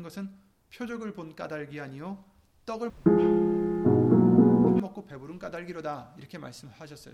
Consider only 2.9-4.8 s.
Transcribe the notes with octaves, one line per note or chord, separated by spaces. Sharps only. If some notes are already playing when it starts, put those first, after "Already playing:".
F3 G#3
G#2 B2
F#3 A#3
G#3 B3
F#3 A#3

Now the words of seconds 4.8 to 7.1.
먹고 배부른 까닭이로다 이렇게 말씀하셨어요.